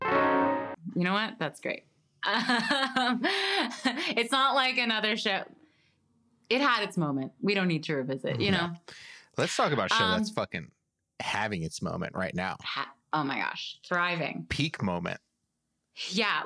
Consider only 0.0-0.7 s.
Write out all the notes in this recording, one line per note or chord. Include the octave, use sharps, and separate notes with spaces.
C#4 D#4 F#4 A4 C5